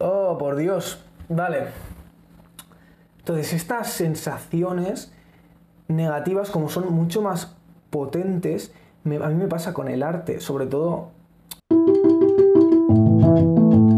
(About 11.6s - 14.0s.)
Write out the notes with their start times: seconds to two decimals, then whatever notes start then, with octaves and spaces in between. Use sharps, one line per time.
11.71 E4
11.87 G4
12.04 E4
12.21 G4
12.38 G4
12.55 E4
12.72 E4
12.89 A2
13.06 E3
13.22 E3
13.39 E3
13.56 A3
13.73 A2